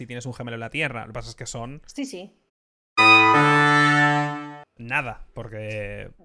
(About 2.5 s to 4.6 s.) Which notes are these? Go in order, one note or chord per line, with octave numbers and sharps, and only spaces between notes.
A2 B5 D#6
D3 A4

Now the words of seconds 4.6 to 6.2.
Nada, porque...